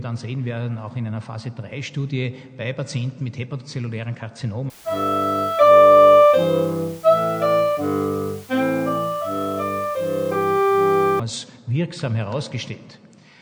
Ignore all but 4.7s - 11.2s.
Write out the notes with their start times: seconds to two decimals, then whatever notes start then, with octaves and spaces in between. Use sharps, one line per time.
4.87 G2 D3 E5
5.59 G2 D3 D5
6.31 G2 E3 C5
7.04 A2 E3 E5
7.41 D5
7.77 G2 D3
8.49 A2 E3 C4
8.85 D5
9.22 G2 D3 E5
9.59 D5
9.94 G2 E3 C5
10.31 G4
10.68 G2 E3